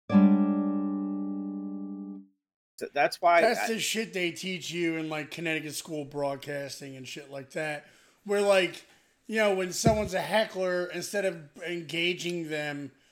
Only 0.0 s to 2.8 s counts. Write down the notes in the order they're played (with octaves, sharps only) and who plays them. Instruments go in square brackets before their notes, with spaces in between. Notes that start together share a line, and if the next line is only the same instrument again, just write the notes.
[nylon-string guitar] G3 G#3 D4 F#4 C#5 D5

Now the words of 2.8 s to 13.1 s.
That- That's why. That's I- the shit they teach you in like Connecticut school broadcasting and shit like that. Where like, you know, when someone's a heckler, instead of engaging them,